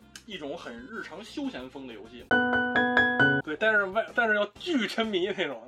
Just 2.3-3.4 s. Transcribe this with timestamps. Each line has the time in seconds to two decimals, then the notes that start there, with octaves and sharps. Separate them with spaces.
2.31 B3 F#6
2.53 F#6
2.75 B3 G#6
2.97 G#6
3.19 C#3 F#6